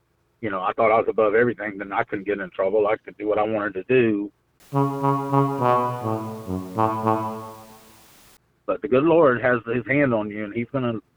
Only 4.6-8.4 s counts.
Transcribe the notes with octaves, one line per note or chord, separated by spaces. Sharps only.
C#3
C#3
C#3
B2
A2
F#2
A2
A2